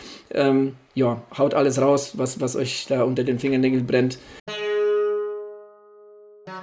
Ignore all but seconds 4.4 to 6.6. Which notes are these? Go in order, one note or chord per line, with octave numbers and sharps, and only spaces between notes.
G#3
F#3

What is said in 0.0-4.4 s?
Ähm, ja, haut alles raus, was, was euch da unter den Fingernägeln brennt,